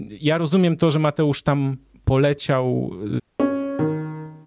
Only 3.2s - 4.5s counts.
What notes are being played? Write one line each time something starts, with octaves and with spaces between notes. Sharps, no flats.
C#4
D#3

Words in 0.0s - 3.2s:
Ja rozumiem to, że Mateusz tam poleciał